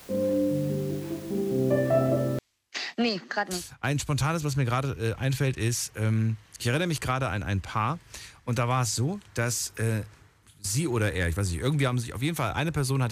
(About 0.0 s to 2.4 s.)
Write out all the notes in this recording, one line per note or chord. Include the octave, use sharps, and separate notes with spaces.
G2 C5
D4
D3
G3
E4
E4
G3
C3
E4 D5
C3 E5
E5
E4 D5